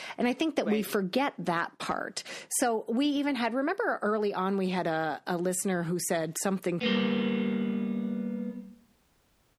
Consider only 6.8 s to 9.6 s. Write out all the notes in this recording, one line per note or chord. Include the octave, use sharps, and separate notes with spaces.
G3 A#3 B3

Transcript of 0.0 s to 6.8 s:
And I think that right. we forget that part. So we even had, remember early on, we had a, a listener who said something